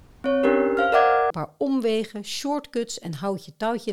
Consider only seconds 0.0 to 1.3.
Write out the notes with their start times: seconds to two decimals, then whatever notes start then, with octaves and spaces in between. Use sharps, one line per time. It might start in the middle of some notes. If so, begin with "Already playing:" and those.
0.24 C4 C#5
0.43 C#4 D4 G4 A#4 B4
0.77 C5 F5 F6
0.92 A#4 D5 E5 F#5 D6 G#6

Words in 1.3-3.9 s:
paar omwegen, shortcuts en houtje-touwtje